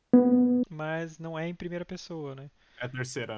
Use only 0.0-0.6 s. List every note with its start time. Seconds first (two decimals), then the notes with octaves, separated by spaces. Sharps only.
0.14 B3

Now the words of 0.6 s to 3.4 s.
mas não é em primeira pessoa, né? É a terceira,